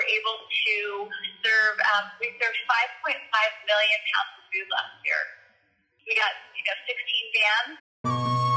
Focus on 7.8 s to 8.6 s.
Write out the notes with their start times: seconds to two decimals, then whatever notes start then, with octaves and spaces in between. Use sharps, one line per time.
8.04 B2 D6
8.10 C#6
8.25 B2